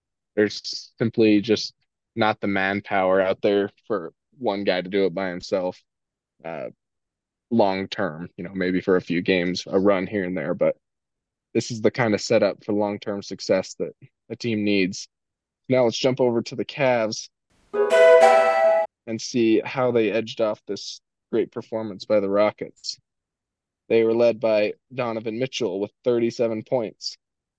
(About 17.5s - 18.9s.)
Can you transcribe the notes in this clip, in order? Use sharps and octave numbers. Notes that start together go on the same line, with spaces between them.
G#4 B4 C#5
B4 E5
D5 E5 G5 A5
G#5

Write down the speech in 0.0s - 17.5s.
there's simply just not the manpower out there for one guy to do it by himself uh, long term you know maybe for a few games a run here and there but this is the kind of setup for long term success that a team needs now let's jump over to the Cavs